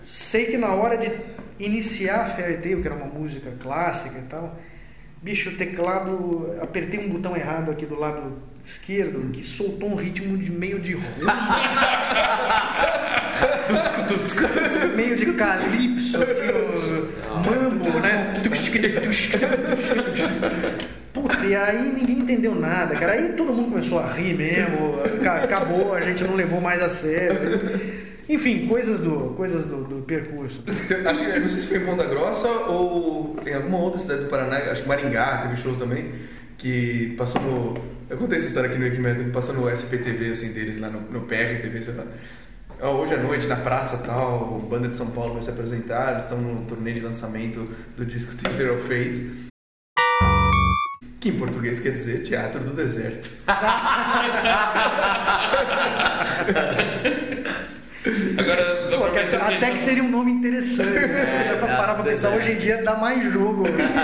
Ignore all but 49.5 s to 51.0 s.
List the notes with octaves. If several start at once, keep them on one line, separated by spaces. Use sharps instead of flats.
B4 A#5 B5 D6
C#2 F#2
C#6